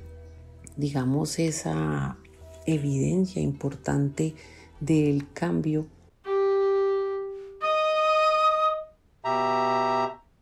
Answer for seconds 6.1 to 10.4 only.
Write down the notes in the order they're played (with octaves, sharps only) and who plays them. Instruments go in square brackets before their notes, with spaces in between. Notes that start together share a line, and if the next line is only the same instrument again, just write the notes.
[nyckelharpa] G4
[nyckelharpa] D#5 [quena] D#6
[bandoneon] B2 G4 E5 A#5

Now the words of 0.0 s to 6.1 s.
digamos, esa evidencia importante del cambio